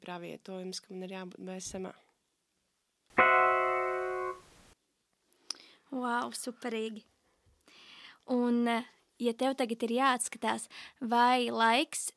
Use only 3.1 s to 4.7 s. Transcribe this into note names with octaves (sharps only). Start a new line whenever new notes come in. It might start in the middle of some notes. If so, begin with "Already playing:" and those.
F#4 C5 D#5 E5 F#5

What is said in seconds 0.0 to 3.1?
pravietojums, ka man ir jābūt BSMā.